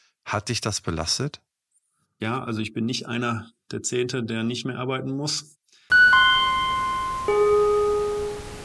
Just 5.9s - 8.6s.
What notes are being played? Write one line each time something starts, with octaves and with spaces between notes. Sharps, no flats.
F#6
C6
G#4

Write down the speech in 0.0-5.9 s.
Hat dich das belastet? Ja, also ich bin nicht einer der Zehnte, der nicht mehr arbeiten muss.